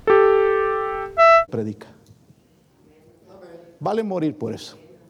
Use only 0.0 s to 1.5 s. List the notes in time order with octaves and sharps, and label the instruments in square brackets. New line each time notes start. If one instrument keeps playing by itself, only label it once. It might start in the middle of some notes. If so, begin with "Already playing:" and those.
[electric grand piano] G4 A4
[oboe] E5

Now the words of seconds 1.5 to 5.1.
predica? Vale morir por eso.